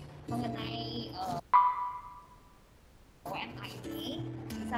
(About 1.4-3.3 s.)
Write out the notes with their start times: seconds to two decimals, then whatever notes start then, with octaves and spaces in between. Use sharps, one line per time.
1.54 B5 C6 D6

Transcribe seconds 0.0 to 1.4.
mengenai eh,